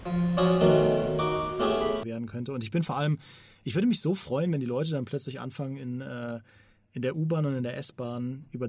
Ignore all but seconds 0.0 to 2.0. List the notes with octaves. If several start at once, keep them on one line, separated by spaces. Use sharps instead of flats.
F3
F3 F#3 C#4 D4 G#5 D#6
B2 D#3 F#3 A3 C#4
D#4 F#4 D6
A3 B3 C#4 E4 G4 G#4
B5